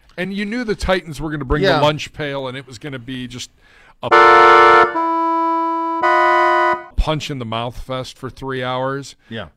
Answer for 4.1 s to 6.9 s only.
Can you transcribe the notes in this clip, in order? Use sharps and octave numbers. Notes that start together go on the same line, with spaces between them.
F4 A4 A#4 D5 F5 F#5
E4
F4 D#5 F#5 B5